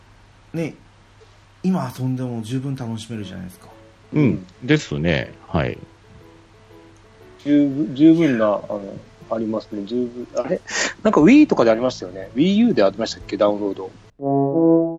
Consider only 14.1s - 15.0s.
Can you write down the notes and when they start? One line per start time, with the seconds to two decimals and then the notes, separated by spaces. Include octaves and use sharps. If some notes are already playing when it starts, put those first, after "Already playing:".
14.22 C#3
14.53 E3